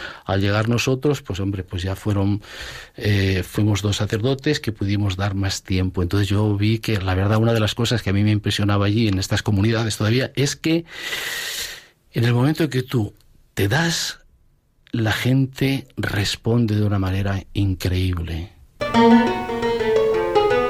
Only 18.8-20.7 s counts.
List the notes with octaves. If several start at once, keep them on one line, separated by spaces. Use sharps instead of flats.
D4
A#3
B3
F#4
A#3
A#3
A3
C#5
F3
G#4
B3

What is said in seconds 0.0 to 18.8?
Al llegar nosotros, pues hombre, pues ya fueron, eh, fuimos dos sacerdotes que pudimos dar más tiempo. Entonces yo vi que la verdad una de las cosas que a mí me impresionaba allí en estas comunidades todavía es que en el momento en que tú te das, la gente responde de una manera increíble